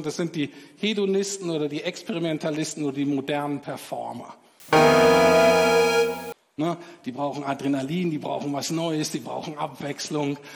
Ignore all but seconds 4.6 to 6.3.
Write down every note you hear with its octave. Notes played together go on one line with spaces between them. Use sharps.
F2 D#3 B3 A#4 E5 G#5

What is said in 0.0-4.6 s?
Das sind die Hedonisten oder die Experimentalisten oder die modernen Performer.